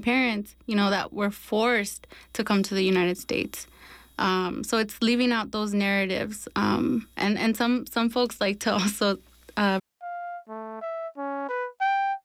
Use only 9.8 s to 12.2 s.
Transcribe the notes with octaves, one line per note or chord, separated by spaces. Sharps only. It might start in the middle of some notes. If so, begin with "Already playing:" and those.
F5
A3
E5
C#4
B4
G5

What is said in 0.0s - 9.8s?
parents, you know, that were forced to come to the United States. Um, so it's leaving out those narratives, um, and and some some folks like to also uh,